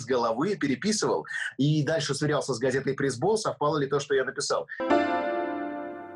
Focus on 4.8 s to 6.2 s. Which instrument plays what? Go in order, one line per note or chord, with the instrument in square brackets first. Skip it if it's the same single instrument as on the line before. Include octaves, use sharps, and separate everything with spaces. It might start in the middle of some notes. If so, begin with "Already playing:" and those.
Already playing: [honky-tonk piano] C4 E4
D4 F4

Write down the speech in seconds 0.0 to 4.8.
головы переписывал и дальше сверялся с газетой «Пресс-бол», совпало ли то, что я написал.